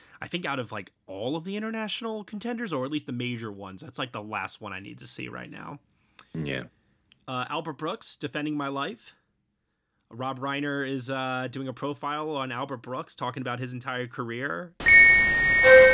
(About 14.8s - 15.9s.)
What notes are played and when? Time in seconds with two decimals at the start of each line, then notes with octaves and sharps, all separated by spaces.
14.86 A#6 C#7
15.64 C5